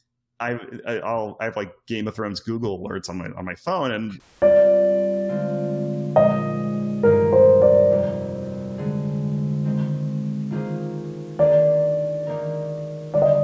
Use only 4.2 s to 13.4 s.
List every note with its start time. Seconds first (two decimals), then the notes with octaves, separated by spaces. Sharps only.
4.42 G3 C4 F4 D5
5.29 D3 G#3 C4 F4
6.16 A#2 F3 G#3 D#4 D#5
7.03 G2 D#3 A#3 D#4 G#4 A#4
7.33 C5
7.62 D5
7.91 F2 C3 G3 A#3
8.78 D3 G#3 D#4 G#4
9.65 D#3 G#3 C4
10.50 D#3 A#3 F4 G#4 C5
11.39 D#3 A#3 D4 G#4 D5
12.27 D#3 A#3 D#4 A#4
13.14 D3 G3 D4 D5
13.22 D#5